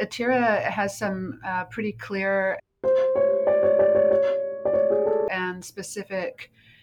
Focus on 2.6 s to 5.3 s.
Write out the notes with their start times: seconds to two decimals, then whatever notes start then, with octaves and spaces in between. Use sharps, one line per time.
2.84 C5
3.15 C#5
3.47 D5
3.63 C#5
3.79 D5
3.95 C#5
4.11 C#5
4.65 D5
4.73 C#5
4.90 G#4
5.06 A4